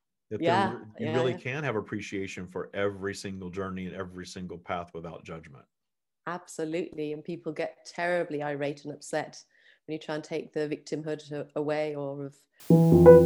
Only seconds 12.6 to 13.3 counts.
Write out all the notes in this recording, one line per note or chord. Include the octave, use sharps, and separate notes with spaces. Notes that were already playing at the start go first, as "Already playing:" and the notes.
E3
F2
B4